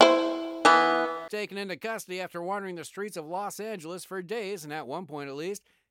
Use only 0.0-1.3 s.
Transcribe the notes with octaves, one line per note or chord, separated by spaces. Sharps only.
E4 C5
E3 B3